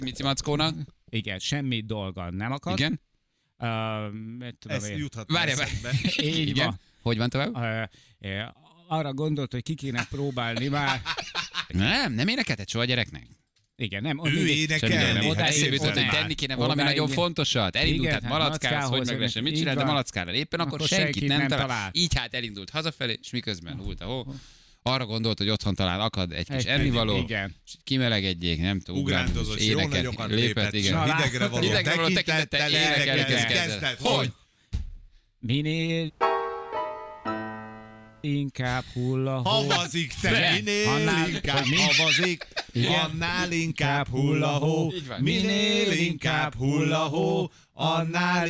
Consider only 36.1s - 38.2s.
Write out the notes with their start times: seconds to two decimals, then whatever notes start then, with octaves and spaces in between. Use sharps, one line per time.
36.21 G4 A#4 E5 G#5 A#5 C#6
36.73 A4 D#5 B5
37.25 A2 E6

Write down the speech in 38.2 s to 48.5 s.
inkább hull a hó. Havazik te, Igen. minél Annál- inkább mi? havazik, Igen. annál inkább hull a hó. Minél inkább hull a hó, annál